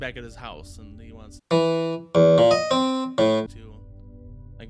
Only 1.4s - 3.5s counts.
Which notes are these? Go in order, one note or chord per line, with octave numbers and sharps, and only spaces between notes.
E3
E2
A#2
D#5
C4
A2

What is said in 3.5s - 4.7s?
to like